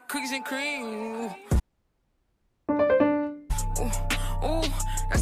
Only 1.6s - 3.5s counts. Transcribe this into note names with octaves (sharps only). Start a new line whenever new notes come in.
D4
D5
C5
D4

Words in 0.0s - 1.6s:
cookies and cream.